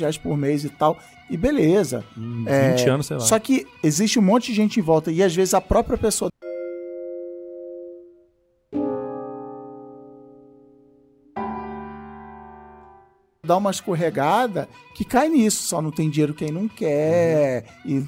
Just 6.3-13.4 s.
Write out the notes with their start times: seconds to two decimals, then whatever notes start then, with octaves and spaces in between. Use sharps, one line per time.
6.42 F4 C5 D#5
8.73 C4 D4 G#4
11.36 D2 G4 B5